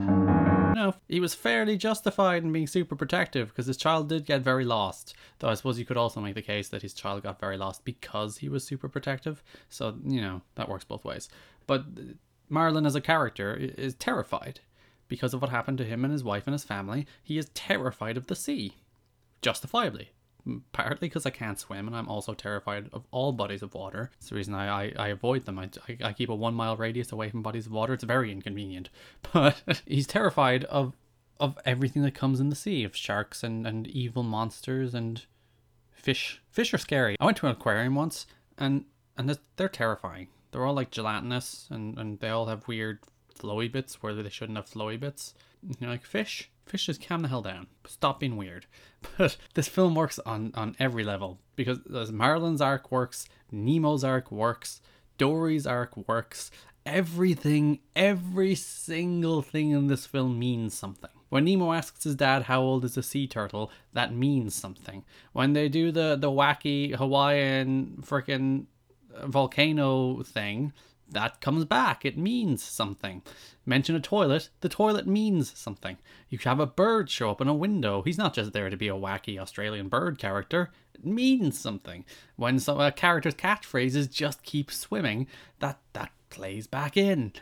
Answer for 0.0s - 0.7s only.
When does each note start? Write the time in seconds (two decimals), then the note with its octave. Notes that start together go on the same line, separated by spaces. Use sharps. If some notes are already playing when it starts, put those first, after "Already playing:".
Already playing: G2
0.08 F#2
0.28 E2
0.46 F#2